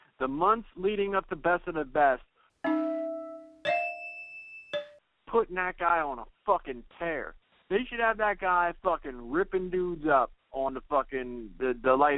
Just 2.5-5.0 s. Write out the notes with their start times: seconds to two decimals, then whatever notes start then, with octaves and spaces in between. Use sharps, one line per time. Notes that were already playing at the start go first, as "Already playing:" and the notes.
2.64 C#4 D#4 E5
3.65 D5 D#5 F5 E7
4.73 D5